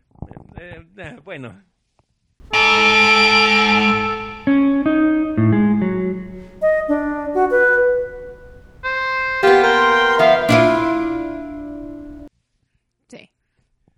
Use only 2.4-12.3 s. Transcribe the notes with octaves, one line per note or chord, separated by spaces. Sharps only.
G#2 A4 D7
C#4
D#4
A2
G#3
F#3
D#5
D4
F#4
B4
C5
A#3 B3 F4 G4
A#4 G5 C6
G5
F3 B3 E5 F5
D4 E4 F4